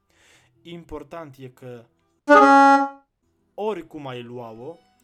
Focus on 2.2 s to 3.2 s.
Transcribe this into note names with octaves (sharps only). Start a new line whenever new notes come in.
D4
G#4
C#4